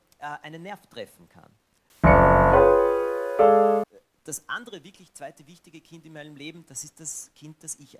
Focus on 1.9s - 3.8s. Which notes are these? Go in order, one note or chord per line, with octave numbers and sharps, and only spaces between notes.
F#1 F2 D5 C#7
F4 G#4 B4 C#5 G5
G#3 G#4 A4 D5 F5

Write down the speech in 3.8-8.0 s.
Das andere wirklich zweite wichtige Kind in meinem Leben, das ist das Kind, das ich